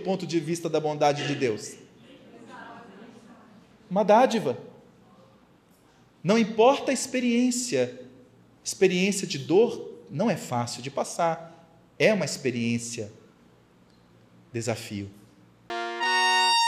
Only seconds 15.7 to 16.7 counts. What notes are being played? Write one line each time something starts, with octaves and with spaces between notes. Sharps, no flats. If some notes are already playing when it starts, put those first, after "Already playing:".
Already playing: A#3 F4
B3 F#4 A#5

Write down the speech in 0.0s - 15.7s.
ponto de vista da bondade de Deus? Uma dádiva. Não importa a experiência, experiência de dor não é fácil de passar, é uma experiência desafio.